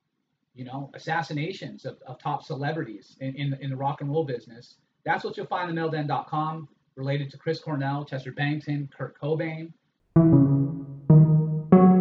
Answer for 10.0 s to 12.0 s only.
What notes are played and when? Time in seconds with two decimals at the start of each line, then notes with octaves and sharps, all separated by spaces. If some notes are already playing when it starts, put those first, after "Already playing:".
10.16 E3
10.33 C#3
11.10 D#3
11.72 F#3